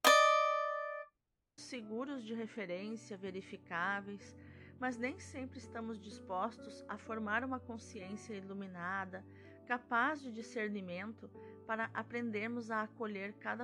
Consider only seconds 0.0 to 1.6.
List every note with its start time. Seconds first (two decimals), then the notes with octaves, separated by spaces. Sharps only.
0.04 D5 D#5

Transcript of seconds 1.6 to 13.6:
seguros de referência, verificáveis, mas nem sempre estamos dispostos a formar uma consciência iluminada, capaz de discernimento, para aprendermos a acolher cada